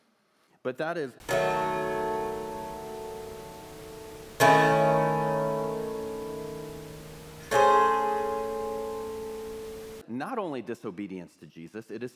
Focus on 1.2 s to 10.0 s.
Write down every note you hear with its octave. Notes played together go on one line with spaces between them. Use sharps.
D#3 F#3 A3
D#3 A3 C#4 E4
A3 C#4 G#4 C5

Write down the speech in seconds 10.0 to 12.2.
not only disobedience to Jesus, it is